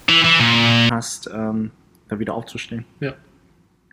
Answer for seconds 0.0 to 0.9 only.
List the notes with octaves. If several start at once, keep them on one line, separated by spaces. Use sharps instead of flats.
E3
E3
A#2